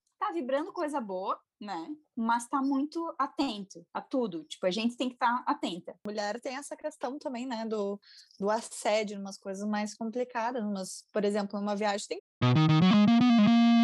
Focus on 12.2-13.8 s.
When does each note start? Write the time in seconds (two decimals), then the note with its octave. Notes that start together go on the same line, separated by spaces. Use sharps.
12.42 B2
12.56 D#3
12.69 D#3
12.82 F#3
12.91 A#3
12.94 G#3
13.08 A#3
13.21 B3
13.30 A#3
13.38 G#3
13.47 A#3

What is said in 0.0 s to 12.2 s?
tá vibrando coisa boa, né? Mas tá muito atento a tudo. Tipo, a gente tem que estar tá atenta. Mulher tem essa questão também, né? Do, do assédio, umas coisas mais complicadas. Umas, por exemplo, numa viagem tem